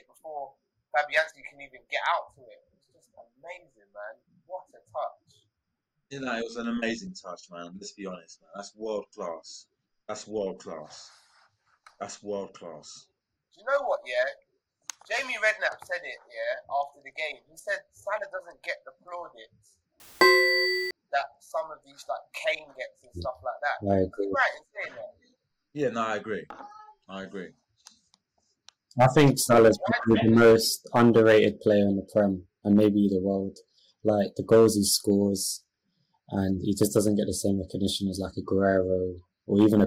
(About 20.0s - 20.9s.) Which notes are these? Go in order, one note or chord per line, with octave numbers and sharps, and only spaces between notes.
F#4 C5 B6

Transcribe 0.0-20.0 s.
it before Fabianski can even get out to it. It's just amazing, man. What a touch. You know, it was an amazing touch, man. Let's be honest, man. That's world class. That's world class. That's world class. Do you know what, yeah? Jamie Redknapp said it, yeah, after the game. He said Salah doesn't get the plaudits